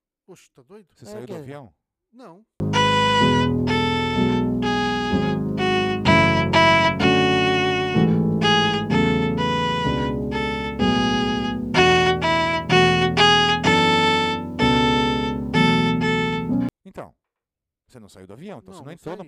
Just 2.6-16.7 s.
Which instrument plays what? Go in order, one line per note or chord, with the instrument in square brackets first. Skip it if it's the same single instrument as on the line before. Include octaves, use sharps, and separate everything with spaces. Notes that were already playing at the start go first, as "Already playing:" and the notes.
Already playing: [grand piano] G#1 G#2 F#3
[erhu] B4
[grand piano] E1 E2 B2 G#3
[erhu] A4
[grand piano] B1 B2 G#3
[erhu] G#4
[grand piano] G#1 G#2 F#3
[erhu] F#4
[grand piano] F#1 F#2 E3 A3 [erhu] E4
[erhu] E4
[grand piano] F#2 D3 A3 C#4 [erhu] F#4
[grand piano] A1 G#2 E3 A3
[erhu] G#4
[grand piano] E2 C#3 F#3 A3 [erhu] A4
[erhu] B4
[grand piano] C#2 B2 G#3 D4
[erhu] A4
[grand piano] B1 A2 G#3 B3 [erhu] G#4
[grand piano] E2 B2 A3 D4 [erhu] F#4
[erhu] E4
[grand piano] E1 E2 B2 A3 [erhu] F#4
[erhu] G#4
[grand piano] F#2 E3 B3 D4 [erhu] A4
[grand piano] C#2 B2 G#3 B3 D4 [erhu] A4
[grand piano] E1 E2 B2 F#3 A3 [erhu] A4
[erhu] A4
[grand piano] B2 F#3 C#4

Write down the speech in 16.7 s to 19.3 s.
Então, você não saiu do avião, então não, você não entrou no saí.